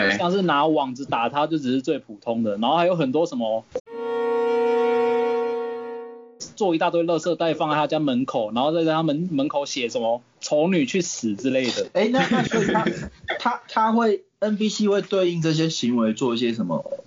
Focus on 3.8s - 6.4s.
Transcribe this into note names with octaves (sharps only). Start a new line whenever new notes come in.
B3 C#4 A#4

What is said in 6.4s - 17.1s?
做一大堆垃圾袋放在他家门口，然后再在他门门口写什么丑女去死之类的。哎、欸，那那所以他 他他会 NBC 会对应这些行为做一些什么